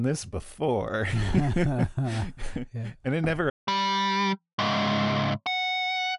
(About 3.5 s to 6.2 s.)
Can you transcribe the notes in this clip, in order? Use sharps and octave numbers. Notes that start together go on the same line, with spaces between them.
G3
C#2 G#2
F#5